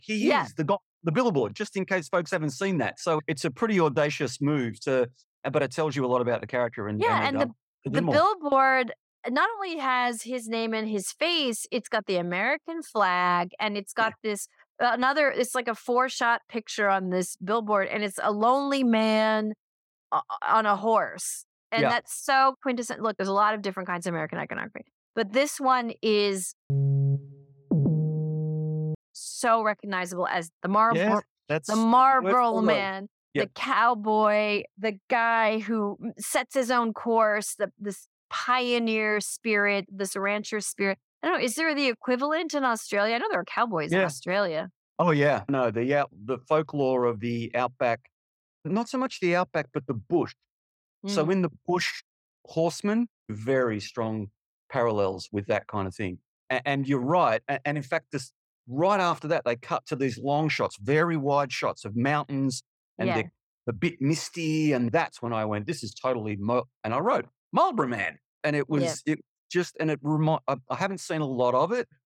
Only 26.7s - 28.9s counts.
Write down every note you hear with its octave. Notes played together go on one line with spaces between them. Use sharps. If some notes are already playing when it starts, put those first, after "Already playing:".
Already playing: C#3
D#3
C#3
D#3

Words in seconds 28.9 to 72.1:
so recognizable as the Marlboro Yeah, that's the Marlboro man, Yep. the cowboy, the guy who sets his own course, the this pioneer spirit, this rancher spirit. I don't know. Is there the equivalent in Australia? I know there are cowboys in Australia. Oh yeah, no, the out, the folklore of the outback, not so much the outback, but the bush. So Mm. in the bush, horsemen very strong parallels with that kind of thing. And, and you're right. And, and in fact, this right after that, they cut to these long shots, very wide shots of mountains, and Yeah. they're a bit misty. And that's when I went, this is totally, Mo-. and I wrote Marlboro Man. And it was, it just, and it remi- I, I haven't seen a lot of it,